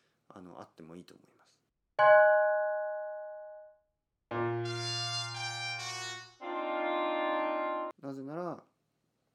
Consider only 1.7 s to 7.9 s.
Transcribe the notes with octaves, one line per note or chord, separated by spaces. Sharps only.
D#5 G#5 C6 F#6 G#6
A#2
F5
G5
F#4
C4 D4 D#4 F4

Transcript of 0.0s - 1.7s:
あのあってもいいと思います。